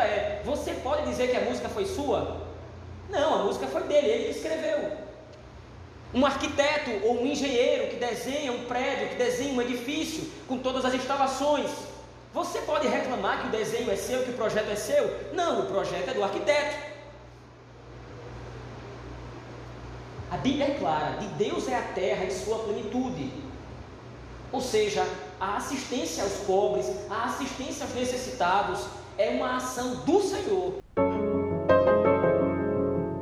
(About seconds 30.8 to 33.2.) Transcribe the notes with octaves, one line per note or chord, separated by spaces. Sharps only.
F#2 A4 C#5
G#3
F#2
E3
F#2 C5 D#5
G#3 G#4 C5
F#2 A4 C#5
E3 G#4 C5
F#2
G#3
F#2
E3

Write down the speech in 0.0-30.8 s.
é: você pode dizer que a música foi sua? Não, a música foi dele, ele que escreveu. Um arquiteto ou um engenheiro que desenha um prédio, que desenha um edifício com todas as instalações. Você pode reclamar que o desenho é seu, que o projeto é seu? Não, o projeto é do arquiteto. A Bíblia é clara: de Deus é a terra e sua plenitude. Ou seja, a assistência aos pobres, a assistência aos necessitados é uma ação do Senhor.